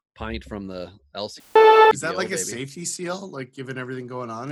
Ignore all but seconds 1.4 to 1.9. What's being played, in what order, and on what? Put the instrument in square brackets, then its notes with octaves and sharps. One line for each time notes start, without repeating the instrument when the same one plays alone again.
[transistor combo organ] A4